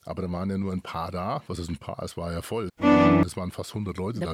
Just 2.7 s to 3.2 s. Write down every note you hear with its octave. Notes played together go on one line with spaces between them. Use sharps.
F#2 E3 B3 D4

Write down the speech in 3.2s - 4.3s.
Es waren fast 100 Leute The da.